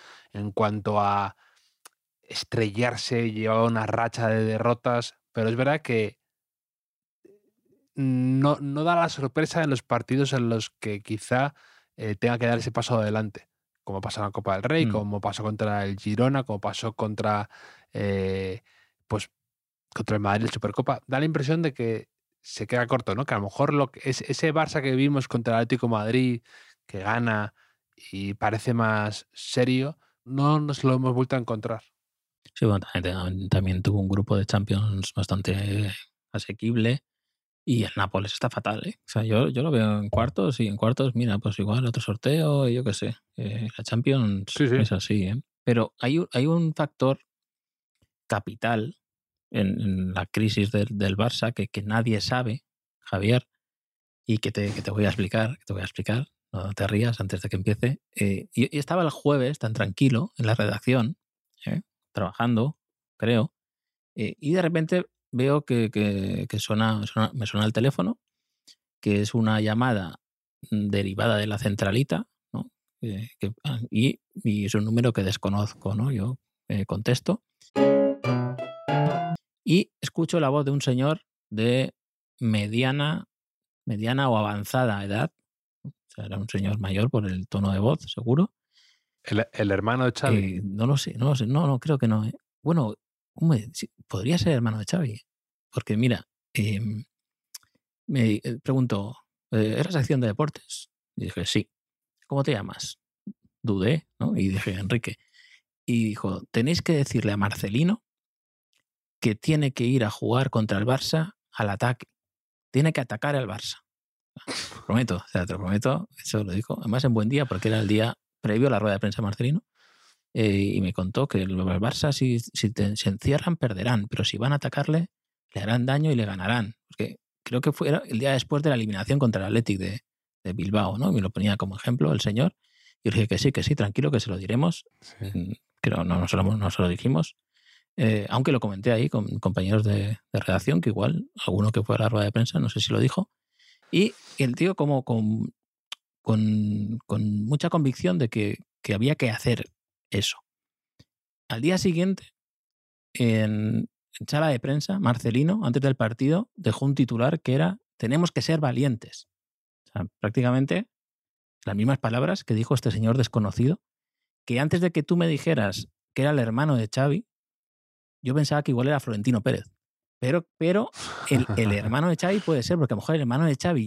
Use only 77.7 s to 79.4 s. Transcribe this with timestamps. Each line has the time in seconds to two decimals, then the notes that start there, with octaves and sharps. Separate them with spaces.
77.76 G#3 C#4 G#4
78.24 B2 D5
78.58 E5
78.88 D3 E5 F5 G#5
79.06 E3 F5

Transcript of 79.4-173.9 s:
y escucho la voz de un señor de mediana, mediana o avanzada edad. O sea, era un señor mayor por el tono de voz, seguro. ¿El, el hermano de Xavi? Eh, no lo sé, no lo sé, no, no creo que no. ¿eh? Bueno, podría ser hermano de Xavi. Porque mira, eh, me pregunto, ¿era sección de deportes? Y dije, sí. ¿Cómo te llamas? Dudé, ¿no? Y dije, Enrique. Y dijo, tenéis que decirle a Marcelino que tiene que ir a jugar contra el Barça al ataque. Tiene que atacar al Barça. Te lo prometo, o sea, te lo prometo. Eso lo dijo. Además, en buen día, porque era el día previo a la rueda de prensa Marcelino. eh, y me contó que el Barça, si, si te- se encierran, perderán. Pero si van a atacarle, le harán daño y le ganarán. Porque creo que fue el día después de la eliminación contra el Athletic de, de Bilbao, ¿no? Me lo ponía como ejemplo el señor. Y dije que sí, que sí, tranquilo, que se lo diremos. Mm, Creo, no, no, se lo, no se lo dijimos. Eh, aunque lo comenté ahí con compañeros de, redacción, que igual, alguno que fue a la rueda de prensa, no sé si lo dijo. Y el tío como con, mucha convicción de que, que había que hacer eso. Al día siguiente, en, en sala de prensa, Marcelino, antes del partido, dejó un titular que era tenemos que ser valientes. O sea, prácticamente las mismas palabras que dijo este señor desconocido, que antes de que tú me dijeras que era el hermano de Xavi, yo pensaba que igual era Florentino Pérez. Pero, pero el, el hermano de Xavi puede ser, porque a lo mejor el hermano de Xavi